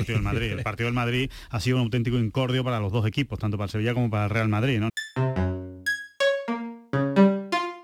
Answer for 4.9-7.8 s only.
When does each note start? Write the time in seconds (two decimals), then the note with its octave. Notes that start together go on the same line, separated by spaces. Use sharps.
4.97 A6
5.16 C3
5.36 F#2
5.86 G#6
6.20 C#5
6.48 A#3
6.93 C#3
7.16 G3
7.52 F4